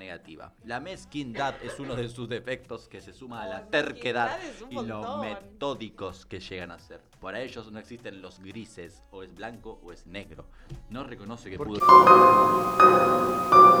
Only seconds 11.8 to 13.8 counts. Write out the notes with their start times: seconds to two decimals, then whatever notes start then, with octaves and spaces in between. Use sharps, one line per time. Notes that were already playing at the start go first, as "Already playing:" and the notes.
Already playing: D6
11.89 C6
12.07 D#6
12.80 D#6
13.52 D6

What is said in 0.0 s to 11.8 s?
negativa. La mezquindad es uno de sus defectos que se suma a la terquedad y lo metódicos que llegan a ser. Para ellos no existen los grises, o es blanco o es negro. No reconoce que ¿Por pudo